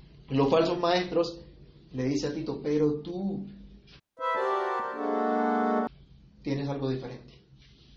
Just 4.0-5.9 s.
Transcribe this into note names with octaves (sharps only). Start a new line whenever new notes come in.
B4 C5 E5
F#4 G4 A#4 C5 D5 A5
G#3 A#3 D4 F#4 A4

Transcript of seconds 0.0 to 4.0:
los falsos maestros, le dice a Tito, pero tú